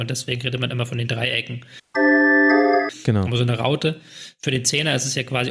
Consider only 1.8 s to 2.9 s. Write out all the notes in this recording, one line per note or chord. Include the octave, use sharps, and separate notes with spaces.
D4 G4 C5 E5 A6
G4 G#4 F5 G#6